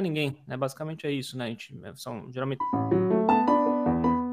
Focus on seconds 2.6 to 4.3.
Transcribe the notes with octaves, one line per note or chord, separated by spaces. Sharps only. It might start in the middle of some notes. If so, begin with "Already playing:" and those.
Already playing: B5
A1
F#3
A3
B3 A5
D4 B5
B3
E2
B3 B5